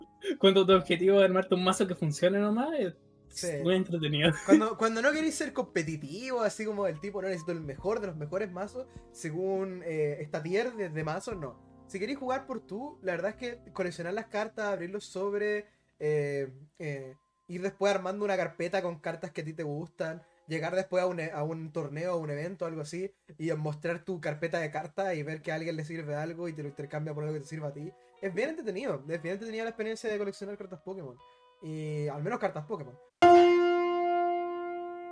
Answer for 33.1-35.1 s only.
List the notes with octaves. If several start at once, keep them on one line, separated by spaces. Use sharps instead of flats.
F4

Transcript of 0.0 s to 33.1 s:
Cuando tu objetivo es armarte un mazo que funcione nomás, es muy entretenido. Cuando, cuando no queréis ser competitivo, así como el tipo no necesito el mejor de los mejores mazos, según eh, esta tier de, de mazos, no. Si queréis jugar por tú, la verdad es que coleccionar las cartas, abrirlos sobre, eh, eh, ir después armando una carpeta con cartas que a ti te gustan, llegar después a un, a un torneo, a un evento, algo así, y mostrar tu carpeta de cartas y ver que a alguien le sirve algo y te lo intercambia por algo que te sirva a ti. Es bien entretenido, es bien entretenida la experiencia de coleccionar cartas Pokémon. Y al menos cartas Pokémon.